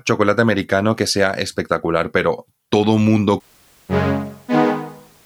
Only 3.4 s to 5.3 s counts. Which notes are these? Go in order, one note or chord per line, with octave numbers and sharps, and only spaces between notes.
F#2 C#3 G#3
D#3 G#3 B3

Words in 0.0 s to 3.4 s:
chocolate americano que sea espectacular, pero todo mundo